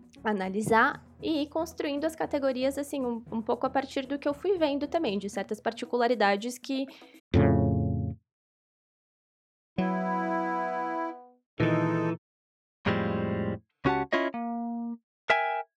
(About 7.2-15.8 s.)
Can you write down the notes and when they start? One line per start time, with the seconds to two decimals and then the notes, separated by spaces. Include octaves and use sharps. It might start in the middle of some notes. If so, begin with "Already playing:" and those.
7.34 F2 A2 C#3
9.78 F#3 B3 E4
11.60 A#2 D#3 E3 G#3 D#4 A4
12.86 F2 A2 F3 G3 G#3 C4
13.85 C#2 C#4 F#4 G4 F#5 A5
14.13 C#4 E4 F4 C#5 D#5
14.34 A#3
15.30 A#4 E5 G5 G#5